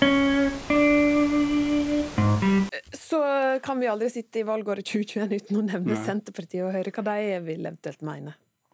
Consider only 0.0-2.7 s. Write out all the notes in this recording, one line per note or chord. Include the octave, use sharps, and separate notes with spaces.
C#4
D4
G#2
G3